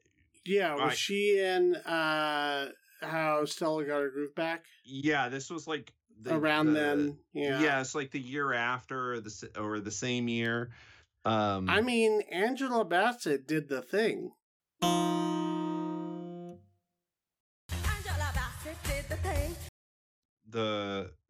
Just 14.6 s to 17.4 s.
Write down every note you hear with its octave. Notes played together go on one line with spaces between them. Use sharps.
F3 D#4